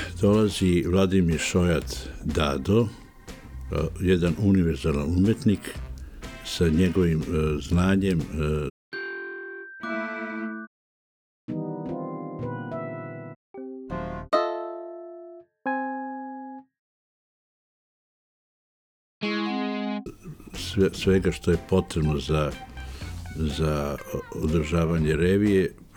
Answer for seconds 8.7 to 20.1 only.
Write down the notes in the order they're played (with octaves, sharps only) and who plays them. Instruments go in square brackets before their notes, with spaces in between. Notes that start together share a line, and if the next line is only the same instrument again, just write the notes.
[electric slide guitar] F4 G4 [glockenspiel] G6
[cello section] A3 E4 [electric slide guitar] A#3 [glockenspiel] D6 F#6
[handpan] D#3 E3 G3 B3 D#4
C4 F4
A#2 D3 B3 B4
E5
[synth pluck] C4 G4
[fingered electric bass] D#1 D#3 [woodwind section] F3 G#3 A3 [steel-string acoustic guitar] F#3
[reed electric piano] F4 E5 [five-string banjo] A4 D#5
[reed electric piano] C4 G#5
[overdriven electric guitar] G#3 [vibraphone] E4 C#6
[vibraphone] C4 F#5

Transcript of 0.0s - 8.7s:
dolazi Vladimir Šojat Dado, jedan univerzalan umetnik sa njegovim znanjem